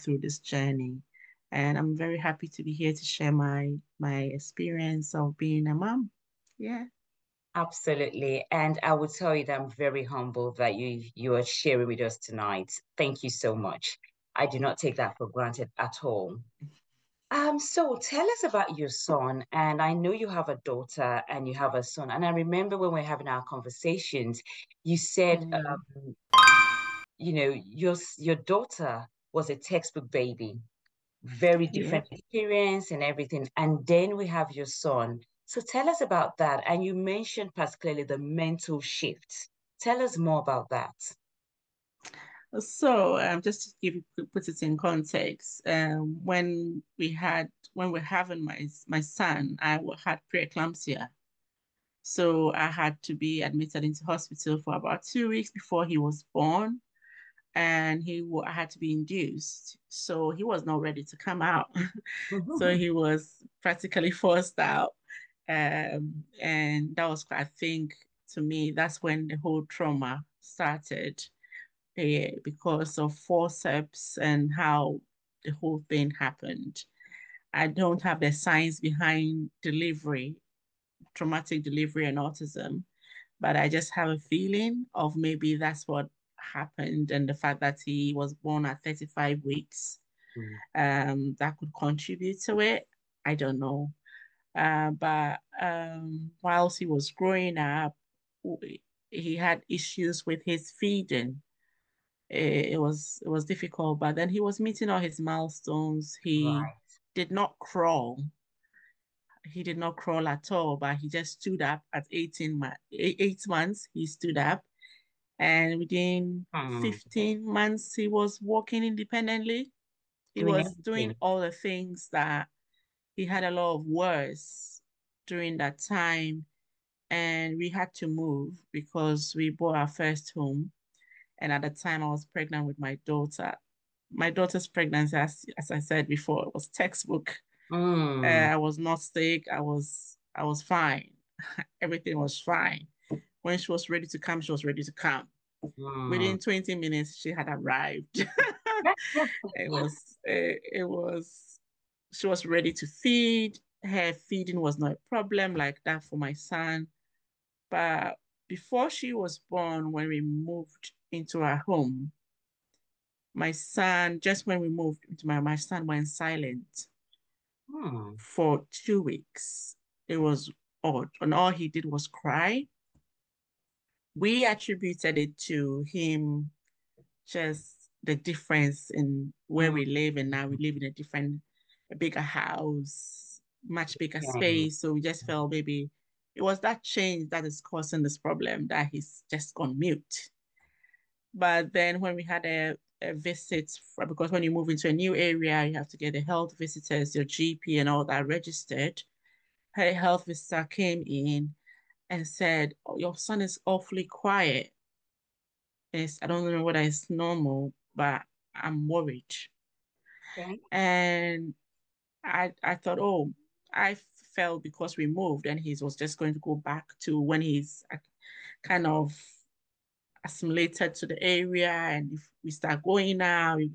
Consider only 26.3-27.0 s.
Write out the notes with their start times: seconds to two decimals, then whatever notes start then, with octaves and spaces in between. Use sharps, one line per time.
26.34 C6
26.38 D#6
26.43 G6
26.48 D7